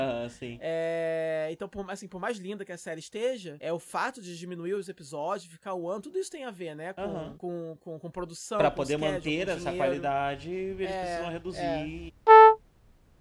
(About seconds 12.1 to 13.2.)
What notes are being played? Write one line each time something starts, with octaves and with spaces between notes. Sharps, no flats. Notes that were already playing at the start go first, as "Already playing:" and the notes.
A4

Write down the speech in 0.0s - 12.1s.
Aham, sim. É, então, por, assim, por mais linda que a série esteja, é o fato de diminuir os episódios, ficar o ano, tudo isso tem a ver, né? Com, Aham. com, com, com produção. Pra poder schedule, manter essa qualidade, eles É, precisam reduzir, é.